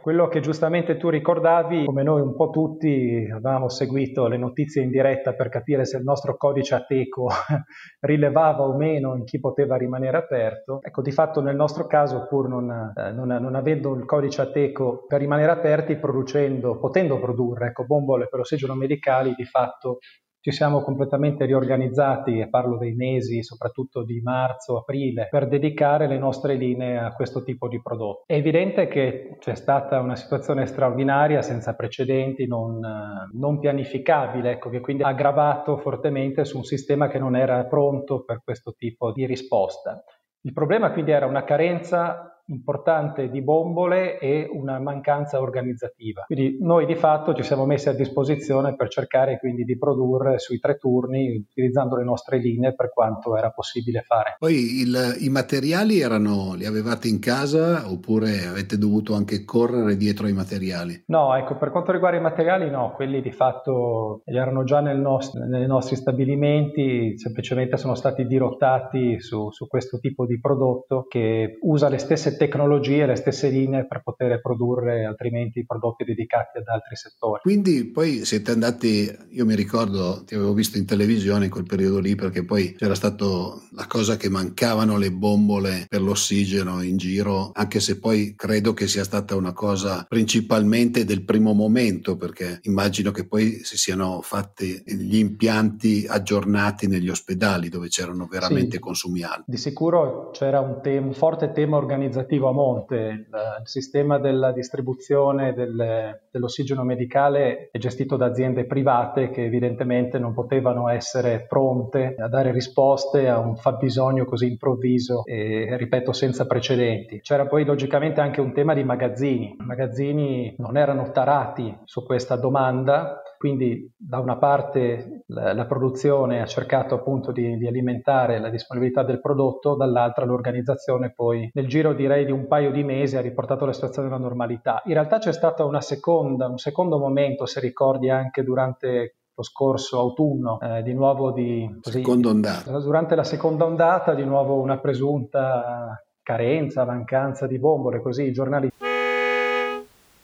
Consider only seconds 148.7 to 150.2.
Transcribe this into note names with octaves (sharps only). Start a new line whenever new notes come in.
B3 G#4